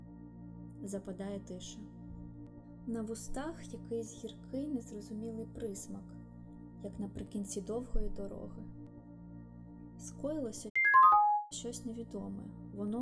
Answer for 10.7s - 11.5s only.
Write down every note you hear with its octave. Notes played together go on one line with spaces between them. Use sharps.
C7
G#6
C6
D#6
G#5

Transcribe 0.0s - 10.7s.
Западає тиша. На вустах якийсь гіркий, незрозумілий присмак, як наприкінці довгої дороги. Скоїлося